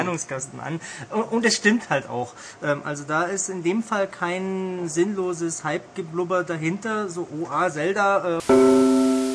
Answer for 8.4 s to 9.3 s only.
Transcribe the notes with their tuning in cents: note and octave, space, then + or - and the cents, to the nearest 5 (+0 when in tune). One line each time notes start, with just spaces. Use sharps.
C4 +0 G4 +0 E5 +0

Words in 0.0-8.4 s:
Meinungskasten an. Und- Und es stimmt halt auch. Ähm, Also da ist in dem Fall kein sinnloses Hype-Geblubber dahinter, so, oh, ah, Zelda,